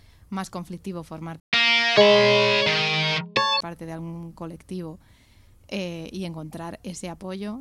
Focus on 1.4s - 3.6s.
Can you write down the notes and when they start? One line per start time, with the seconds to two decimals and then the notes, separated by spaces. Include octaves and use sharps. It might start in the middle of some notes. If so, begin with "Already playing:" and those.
1.54 A#3
1.97 G#3 C#5 B5
2.67 D#3
3.37 C#5 A5